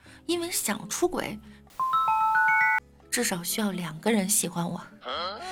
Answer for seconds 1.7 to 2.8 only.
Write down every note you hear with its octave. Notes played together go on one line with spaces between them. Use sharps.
C6
E6
A5
E6
F#6
C#7
B6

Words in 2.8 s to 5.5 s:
至少需要两个人喜欢我，